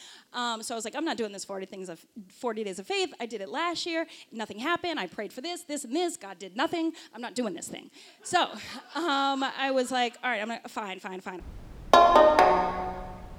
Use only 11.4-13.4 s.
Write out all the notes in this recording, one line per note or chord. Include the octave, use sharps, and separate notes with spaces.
F4
D#4
F#3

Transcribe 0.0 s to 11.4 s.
Um, so I was like, I'm not doing this 40 things of 40 days of faith. I did it last year. Nothing happened. I prayed for this, this, and this. God did nothing. I'm not doing this thing. So um, I was like, all right, I'm fine, fine, fine.